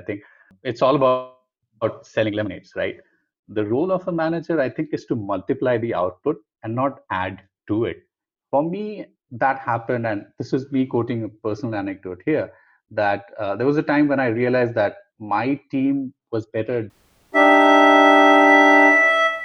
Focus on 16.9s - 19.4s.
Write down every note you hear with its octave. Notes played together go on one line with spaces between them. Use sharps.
D4 D#4 G4 E5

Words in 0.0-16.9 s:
I think it's all about, about selling lemonades, right? The role of a manager, I think, is to multiply the output and not add to it. For me, that happened, and this is me quoting a personal anecdote here, that uh, there was a time when I realized that my team was better at